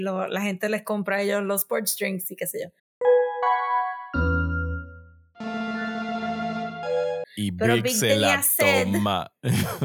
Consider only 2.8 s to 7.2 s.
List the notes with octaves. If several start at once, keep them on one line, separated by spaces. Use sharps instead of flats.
B4 G#5
F#5 B5 C#6 G#6
E2 B3 C#4 F6
A3 F5
F#6 A6
F#2 E3
B4 D5 G#5